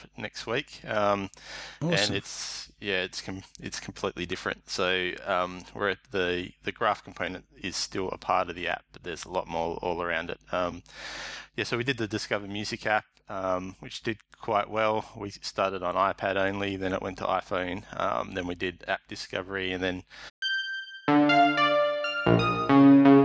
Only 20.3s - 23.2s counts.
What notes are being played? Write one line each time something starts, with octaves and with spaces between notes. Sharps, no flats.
G6
D3
F5
D5
F6
A#1
D#6
C#3
C#3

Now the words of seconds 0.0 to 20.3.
next week. Um, Awesome. and it's yeah, it's com- it's completely different. So um, where the the graph component is still a part of the app, but there's a lot more all around it. Um, yeah, so we did the Discover Music app, um, which did quite well. We started on iPad only, then it went to iPhone. Um, then we did app discovery, and then